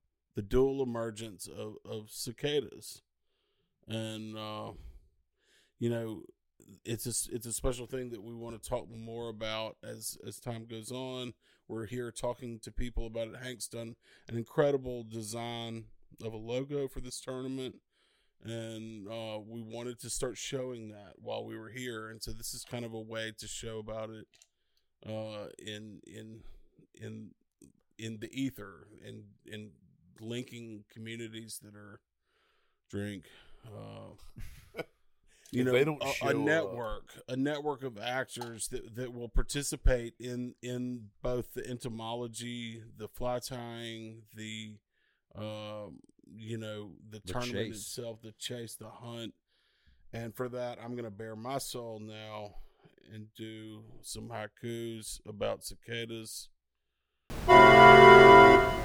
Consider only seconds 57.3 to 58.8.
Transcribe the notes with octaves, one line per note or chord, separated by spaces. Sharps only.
A2 C3 F#4 F5 B5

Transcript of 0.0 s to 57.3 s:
the dual emergence of, of cicadas. And uh you know it's a it's a special thing that we want to talk more about as as time goes on. We're here talking to people about it. Hank's done an incredible design of a logo for this tournament. And uh, we wanted to start showing that while we were here. And so this is kind of a way to show about it uh, in in in in the ether and in linking communities that are drink uh, you know they don't a, show a up- network a network of actors that, that will participate in in both the entomology the fly tying the um, you know, the, The tournament chase. itself, the chase, the hunt. And for that, I'm going to bare my soul now and do some haikus about cicadas.